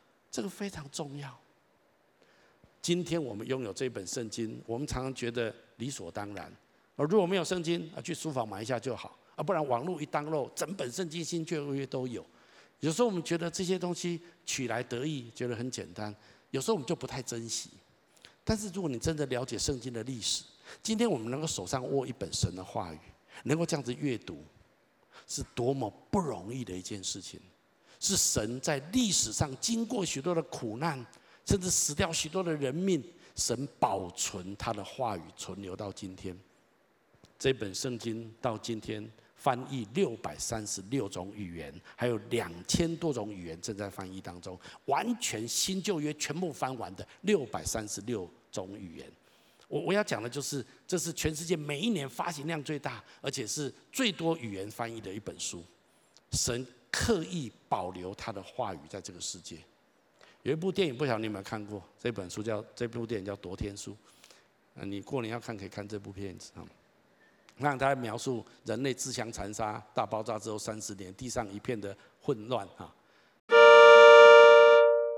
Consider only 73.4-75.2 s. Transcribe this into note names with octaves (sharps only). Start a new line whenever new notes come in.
A#4 D5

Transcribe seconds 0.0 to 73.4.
这个非常重要。今天我们拥有这本圣经，我们常常觉得理所当然。而如果没有圣经，啊，去书房买一下就好。啊，不然网络一当漏整本圣经新旧约都有。有时候我们觉得这些东西取来得意，觉得很简单；有时候我们就不太珍惜。但是如果你真的了解圣经的历史，今天我们能够手上握一本神的话语，能够这样子阅读，是多么不容易的一件事情。是神在历史上经过许多的苦难，甚至死掉许多的人命，神保存他的话语存留到今天。这本圣经到今天。翻译六百三十六种语言，还有两千多种语言正在翻译当中，完全新旧约全部翻完的六百三十六种语言。我我要讲的就是，这是全世界每一年发行量最大，而且是最多语言翻译的一本书。神刻意保留他的话语在这个世界。有一部电影，不晓得你有没有看过？这本书叫这部电影叫《夺天书》。你过年要看，可以看这部片子啊。那他描述人类自相残杀，大爆炸之后三十年，地上一片的混乱啊。